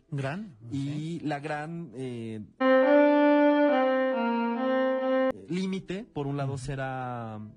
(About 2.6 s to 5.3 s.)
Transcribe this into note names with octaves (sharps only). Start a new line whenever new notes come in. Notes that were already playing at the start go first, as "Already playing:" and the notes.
Already playing: C4
D4
C4
A#3
C4
C4